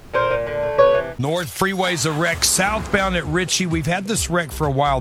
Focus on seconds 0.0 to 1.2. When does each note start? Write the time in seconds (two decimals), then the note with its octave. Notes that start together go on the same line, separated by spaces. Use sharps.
0.14 A#2 A#4 C5
0.30 A#2
0.47 D3
0.63 A3
0.78 C3 B4 C#5
0.94 E3